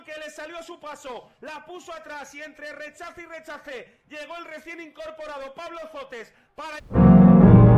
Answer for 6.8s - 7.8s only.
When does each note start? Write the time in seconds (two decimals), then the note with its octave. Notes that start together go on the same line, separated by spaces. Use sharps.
6.93 C#2 C3 E3 F#3 A#3
7.39 F1 B1 A#2 D#3 G3 G#3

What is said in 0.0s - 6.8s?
que le salió a su paso. La puso atrás y entre rechace y rechace llegó el recién incorporado Pablo Zotes para